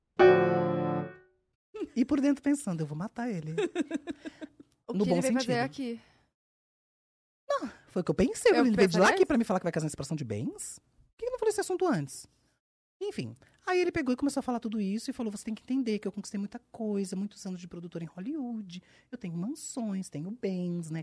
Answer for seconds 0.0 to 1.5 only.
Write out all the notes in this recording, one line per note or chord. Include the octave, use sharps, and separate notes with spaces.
A2 D3 F3 F#4 D5 G5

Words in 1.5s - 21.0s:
E por dentro pensando, eu vou matar ele. O No que bom ele veio sentido. fazer aqui? Foi o que eu pensei. Eu ele veio de lá aqui pra me falar que vai casar em separação de bens? Por que eu não falei esse assunto antes? Enfim. Aí ele pegou e começou a falar tudo isso e falou: você tem que entender que eu conquistei muita coisa, muitos anos de produtor em Hollywood. Eu tenho mansões, tenho bens, né?